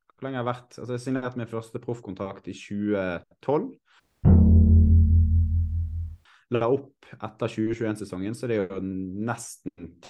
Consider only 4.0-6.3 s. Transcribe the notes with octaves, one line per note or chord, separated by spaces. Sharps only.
F1 E2 F#3 A3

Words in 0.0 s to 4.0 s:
Hvor lenge har jeg vært altså Jeg signerte min første proffkontrakt i 2012.